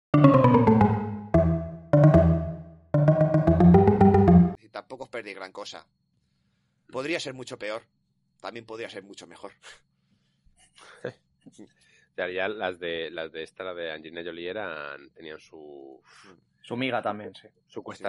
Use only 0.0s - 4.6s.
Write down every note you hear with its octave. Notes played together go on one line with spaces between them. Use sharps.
D3 D4
C#3 C#4
C3 C4
B2 B3
A#2 A#3
A2 A3
G#2 G#3
E2 E3
D3
D#3
E2 E3
D3
D#3
D#3
D#3
E2 E3
F2 F3
G2 G3
G#2 G#3
G2 G3
G2 G3
F2 F3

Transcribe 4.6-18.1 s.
Tampoco os perdéis gran cosa. Podría ser mucho peor. También podría ser mucho mejor. Ya las de las de esta, la de Angelina Jolie eran, tenían su, Su miga también, sí. su cuesta